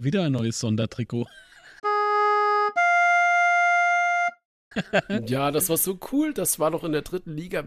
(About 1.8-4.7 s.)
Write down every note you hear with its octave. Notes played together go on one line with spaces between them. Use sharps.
G#4
F5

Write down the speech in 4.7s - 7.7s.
ja, das war so cool. Das war doch in der dritten Liga.